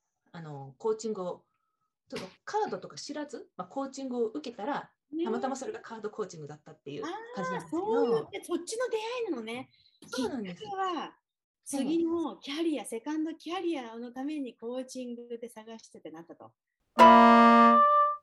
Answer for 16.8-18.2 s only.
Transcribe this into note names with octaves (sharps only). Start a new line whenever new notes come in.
A#3 F4 D5 E5 B5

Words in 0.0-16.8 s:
あのコーチングをそのカードとか知らず、まあ、コーチングを受けたら、たまたまそれがカードコーチングだったっていう感じなんですけど。そっちの出会いなのね。そうなんです。は次のキャリア、セカンドキャリアのためにコーチングで探しててなったと。